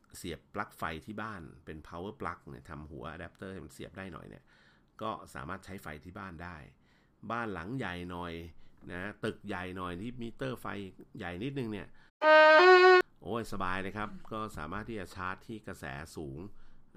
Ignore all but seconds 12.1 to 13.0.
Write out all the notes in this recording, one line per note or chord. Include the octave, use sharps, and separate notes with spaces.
D#4
F#4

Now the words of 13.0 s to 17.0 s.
โอ้ยสบายเลยครับ ก็สามารถที่จะชาร์จที่กระแสสูง